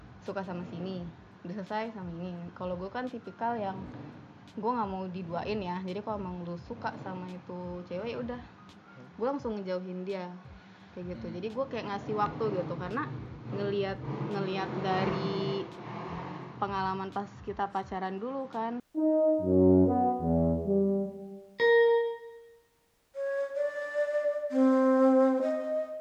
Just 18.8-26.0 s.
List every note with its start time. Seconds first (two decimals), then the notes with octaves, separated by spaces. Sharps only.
18.96 D#4
19.41 F#2
19.86 B3
20.21 E2
20.66 G3
21.60 A#4
23.16 C#5
23.56 D5
24.51 C4
25.42 D#5